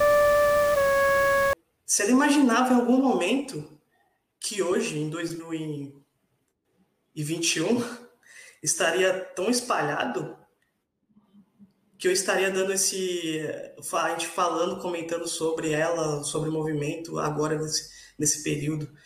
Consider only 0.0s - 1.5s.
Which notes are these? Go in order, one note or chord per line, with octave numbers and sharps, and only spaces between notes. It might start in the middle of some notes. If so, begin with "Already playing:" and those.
Already playing: D5
C#5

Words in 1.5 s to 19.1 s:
se ela imaginava em algum momento que hoje, em 2021, estaria tão espalhado que eu estaria dando esse. a gente falando, comentando sobre ela, sobre o movimento, agora nesse, nesse período,